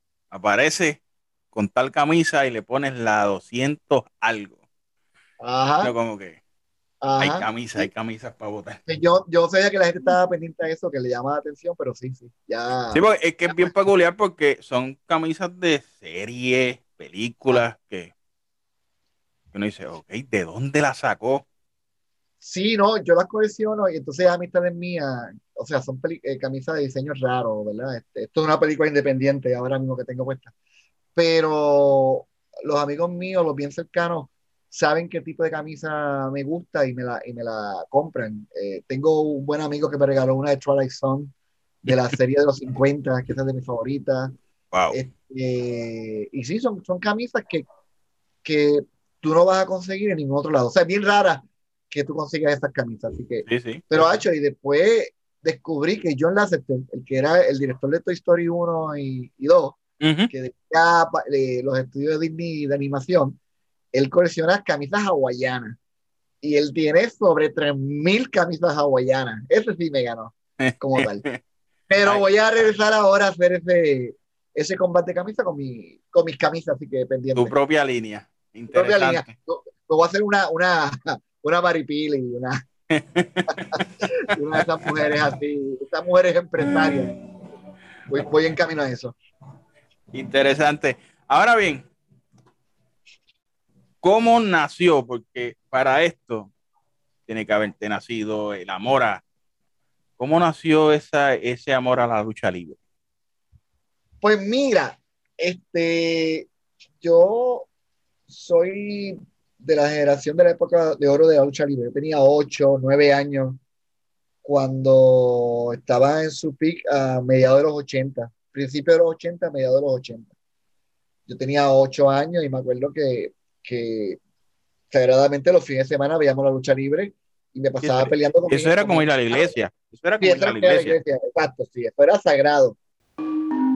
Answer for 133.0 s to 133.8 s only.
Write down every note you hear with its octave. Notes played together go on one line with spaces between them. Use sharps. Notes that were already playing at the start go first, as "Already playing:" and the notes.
D#4
C4